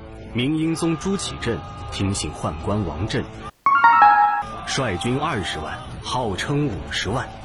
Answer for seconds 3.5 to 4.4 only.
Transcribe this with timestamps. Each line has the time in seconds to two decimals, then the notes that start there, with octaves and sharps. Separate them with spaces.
3.66 C#6
3.75 F6
3.84 A#5
3.93 E6
4.02 G#5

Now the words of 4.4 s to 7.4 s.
率军二十万，号称五十万，